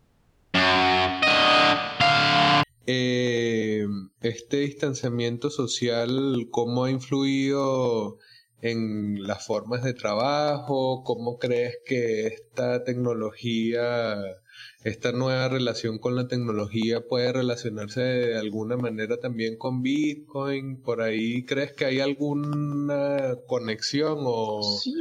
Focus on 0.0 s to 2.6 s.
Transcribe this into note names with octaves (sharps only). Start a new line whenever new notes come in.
F#2
D3 D#5
D3 F5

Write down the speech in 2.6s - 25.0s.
eh, este distanciamiento social, cómo ha influido en las formas de trabajo? ¿Cómo crees que esta tecnología, esta nueva relación con la tecnología puede relacionarse de alguna manera también con Bitcoin? ¿Por ahí crees que hay alguna conexión o